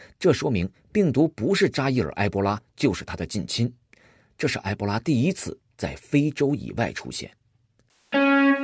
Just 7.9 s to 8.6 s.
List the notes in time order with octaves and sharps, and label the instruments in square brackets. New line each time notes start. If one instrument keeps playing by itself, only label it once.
[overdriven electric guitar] C#4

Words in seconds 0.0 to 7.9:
这说明病毒不是扎伊尔埃博拉，就是他的近亲。这是埃博拉第一次在非洲以外出现。